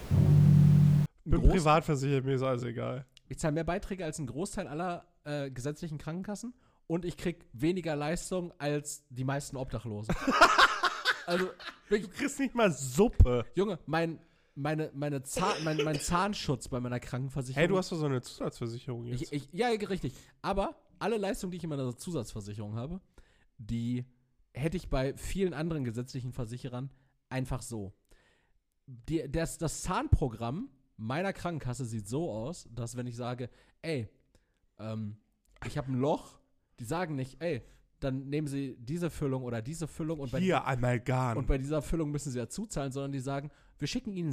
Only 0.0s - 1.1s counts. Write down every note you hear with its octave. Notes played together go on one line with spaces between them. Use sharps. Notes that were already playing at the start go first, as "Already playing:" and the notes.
G2 D3 F#3